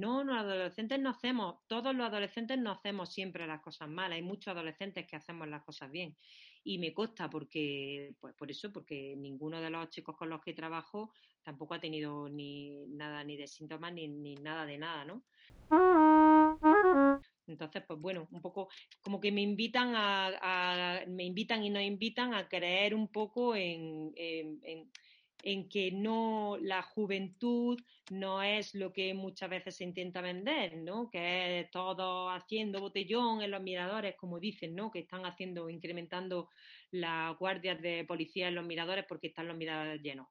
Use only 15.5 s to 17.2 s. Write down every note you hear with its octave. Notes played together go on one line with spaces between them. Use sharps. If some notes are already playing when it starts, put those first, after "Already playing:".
D#4
F#4
D#4
D#4
G#4
F#4
C#4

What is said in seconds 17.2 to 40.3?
Entonces, pues bueno, un poco como que me invitan a, a- me invitan y nos invitan a creer un poco en, en- que no la juventud no es lo que muchas veces se intenta vender, ¿no? Que es todo haciendo botellón en los miradores, como dicen, ¿no? Que están haciendo, incrementando las guardias de policía en los miradores porque están los miradores llenos.